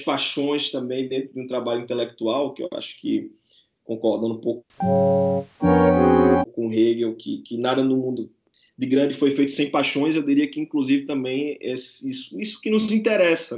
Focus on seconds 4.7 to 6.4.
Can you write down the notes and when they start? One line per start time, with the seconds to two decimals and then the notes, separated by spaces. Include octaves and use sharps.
4.80 G#2 C#3 F#3 G5
5.62 F2 F3 B3 C#4 D4 A#4 C#5 G5
5.95 C4 F#4 G#4